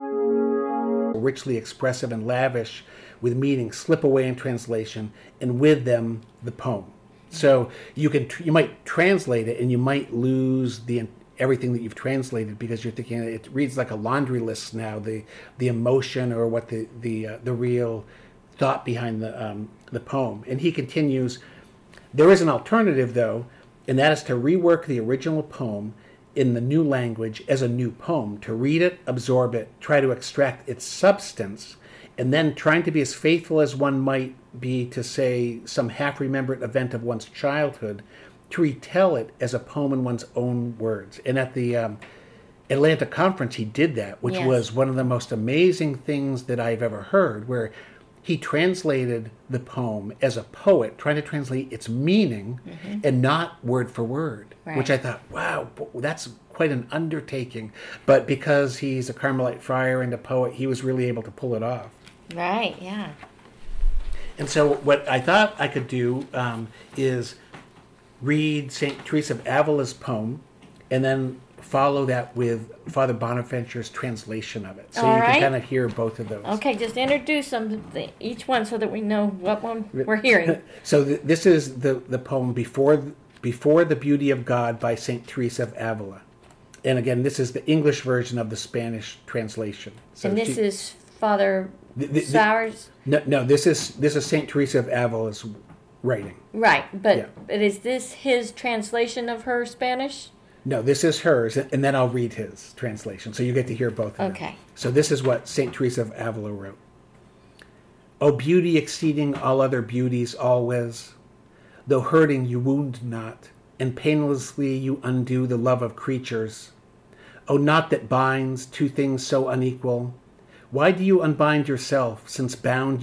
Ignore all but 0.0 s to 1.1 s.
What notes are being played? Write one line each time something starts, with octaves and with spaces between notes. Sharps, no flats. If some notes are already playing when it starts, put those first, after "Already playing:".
Already playing: C#4 G#4
A#3
C#4
G#4
A#3
A#3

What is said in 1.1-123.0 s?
richly expressive and lavish with meaning slip away in translation, and with them the poem. So you can you might translate it, and you might lose the everything that you've translated because you're thinking it reads like a laundry list now. The the emotion or what the the uh, the real thought behind the um, the poem. And he continues. There is an alternative though, and that is to rework the original poem in the new language as a new poem, to read it, absorb it, try to extract its substance, and then trying to be as faithful as one might be to say some half remembered event of one's childhood to retell it as a poem in one's own words and at the um, atlanta conference he did that which yes. was one of the most amazing things that i've ever heard where he translated the poem as a poet trying to translate its meaning mm-hmm. and not word for word right. which i thought wow that's quite an undertaking but because he's a carmelite friar and a poet he was really able to pull it off Right, yeah. And so, what I thought I could do um, is read St. Teresa of Avila's poem and then follow that with Father Bonaventure's translation of it. So All you right. can kind of hear both of those. Okay, just introduce them, each one, so that we know what one we're hearing. so, th- this is the, the poem Before, Before the Beauty of God by St. Teresa of Avila. And again, this is the English version of the Spanish translation. So and this she, is Father Sowers. No, no. This is this is Saint Teresa of Avila's writing. Right, but yeah. but is this his translation of her Spanish? No, this is hers, and then I'll read his translation, so you get to hear both of okay. them. Okay. So this is what Saint Teresa of Avila wrote. O beauty exceeding all other beauties always, though hurting you wound not, and painlessly you undo the love of creatures. O knot that binds two things so unequal, why do you unbind yourself, since bound